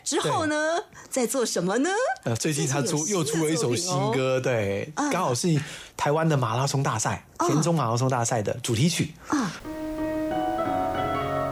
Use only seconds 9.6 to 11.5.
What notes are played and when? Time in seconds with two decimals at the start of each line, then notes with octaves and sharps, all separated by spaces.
9.65 D#4
9.98 D#4
10.31 E3 F#5
10.58 E5
10.65 F#2 F#5
10.95 F#5
10.98 C#3 E5
11.15 C#5
11.20 D#5